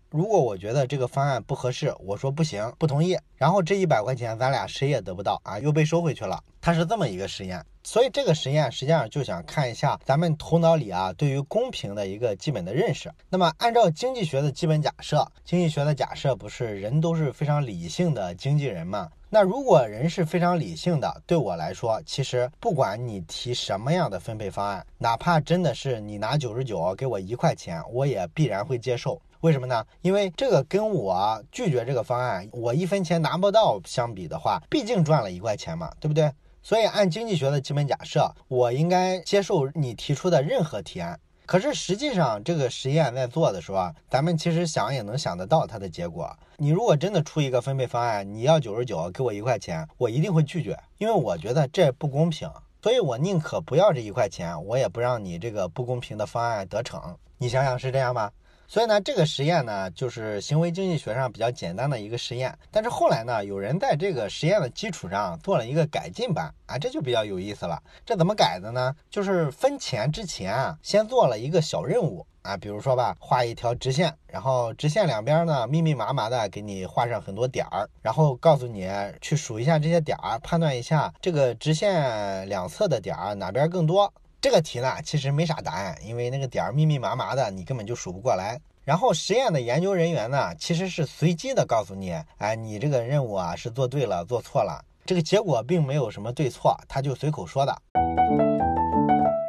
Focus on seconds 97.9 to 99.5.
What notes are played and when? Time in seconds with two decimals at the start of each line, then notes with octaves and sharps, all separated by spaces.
97.95 E2 F#5
98.18 F#5
98.27 D3 A3
98.39 E5
98.60 E2 G5
98.77 A5
98.92 D3 A3 A5
99.09 F#5
99.19 F#5
99.25 E5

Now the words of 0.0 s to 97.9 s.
如果我觉得这个方案不合适，我说不行，不同意，然后这一百块钱咱俩谁也得不到啊，又被收回去了。它是这么一个实验，所以这个实验实际上就想看一下咱们头脑里啊对于公平的一个基本的认识。那么按照经济学的基本假设，经济学的假设不是人都是非常理性的经纪人吗？那如果人是非常理性的，对我来说，其实不管你提什么样的分配方案，哪怕真的是你拿九十九给我一块钱，我也必然会接受。为什么呢？因为这个跟我拒绝这个方案，我一分钱拿不到相比的话，毕竟赚了一块钱嘛，对不对？所以按经济学的基本假设，我应该接受你提出的任何提案。可是实际上，这个实验在做的时候啊，咱们其实想也能想得到它的结果。你如果真的出一个分配方案，你要九十九给我一块钱，我一定会拒绝，因为我觉得这不公平。所以我宁可不要这一块钱，我也不让你这个不公平的方案得逞。你想想是这样吧？所以呢，这个实验呢，就是行为经济学上比较简单的一个实验。但是后来呢，有人在这个实验的基础上做了一个改进版啊，这就比较有意思了。这怎么改的呢？就是分钱之前啊，先做了一个小任务啊，比如说吧，画一条直线，然后直线两边呢密密麻麻的给你画上很多点儿，然后告诉你去数一下这些点儿，判断一下这个直线两侧的点儿哪边更多。这个题呢，其实没啥答案，因为那个点儿密密麻麻的，你根本就数不过来。然后实验的研究人员呢，其实是随机的告诉你，哎，你这个任务啊是做对了，做错了，这个结果并没有什么对错，他就随口说的。